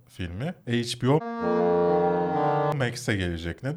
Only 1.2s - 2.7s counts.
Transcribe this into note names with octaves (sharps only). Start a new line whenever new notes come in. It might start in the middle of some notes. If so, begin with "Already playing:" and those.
Already playing: A#3
F2
D#3
D3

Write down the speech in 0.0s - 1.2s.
filmi. HBO